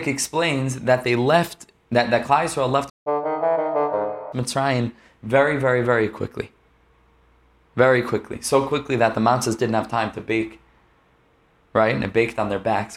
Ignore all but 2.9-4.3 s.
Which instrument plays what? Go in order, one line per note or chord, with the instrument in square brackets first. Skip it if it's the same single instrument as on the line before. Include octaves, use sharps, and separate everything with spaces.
[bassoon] D3
D#3
E3
D#3
D3
G#2